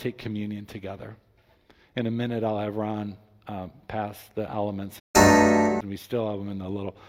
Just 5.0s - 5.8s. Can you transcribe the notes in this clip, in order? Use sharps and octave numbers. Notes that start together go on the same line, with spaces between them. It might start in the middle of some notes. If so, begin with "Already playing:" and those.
G2 F#3 A3 D#4 A4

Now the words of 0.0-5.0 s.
to take communion together. In a minute, I'll have Ron uh, pass the elements,